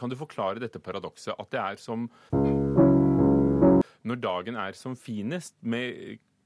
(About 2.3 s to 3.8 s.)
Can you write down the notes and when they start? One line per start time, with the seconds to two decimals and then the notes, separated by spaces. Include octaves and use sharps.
2.33 C#2
2.76 C#3 F#3 C#4 E4
3.18 C#2
3.61 C#3 F#3 C#4 E4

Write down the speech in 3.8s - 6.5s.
når dagen er som finest, med,